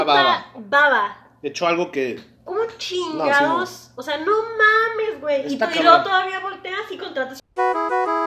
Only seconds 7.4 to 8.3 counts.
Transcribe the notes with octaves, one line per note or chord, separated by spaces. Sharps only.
F#4 B4
E4 G#4
F#4 B4
E4 G#4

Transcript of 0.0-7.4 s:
puta baba. baba? De hecho, algo que ¿Cómo chingados? O sea, no mames, güey. Y, y luego todavía volteas y contratas